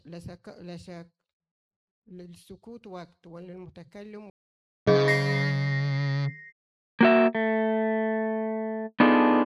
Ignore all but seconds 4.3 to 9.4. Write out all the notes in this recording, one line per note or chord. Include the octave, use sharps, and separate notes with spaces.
C#3 F#3 G#4 D#5
A#6 C7
A#3 F#4 E5
A3
B3 D4 D#4 F4 G#4 A4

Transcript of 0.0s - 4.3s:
لسك... لشك... للسكوت وقت وللمتكلم